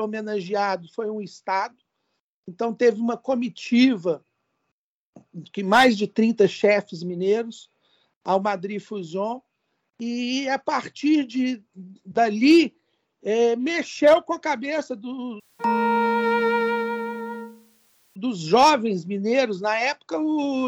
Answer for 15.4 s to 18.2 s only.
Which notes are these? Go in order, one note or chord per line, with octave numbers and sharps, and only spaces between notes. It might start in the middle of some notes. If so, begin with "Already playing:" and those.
A3 A#4 A#5